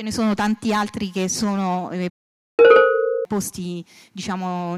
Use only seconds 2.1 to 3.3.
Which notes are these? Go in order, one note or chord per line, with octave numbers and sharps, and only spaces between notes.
A#4
C5
A4
C5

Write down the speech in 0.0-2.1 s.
ne sono tanti altri che sono eh,